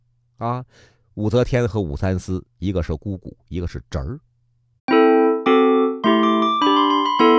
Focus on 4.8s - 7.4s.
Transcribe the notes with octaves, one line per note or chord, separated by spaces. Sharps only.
C4 E4 A4 G5
C4 F#4 A4 D6
A3 E4 G4 C6
D6
D6
D4 B5
G4
C6
C6
B5
B3 E4 A4 C6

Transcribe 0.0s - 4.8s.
啊。武则天和武三思，一个是姑姑，一个是侄儿。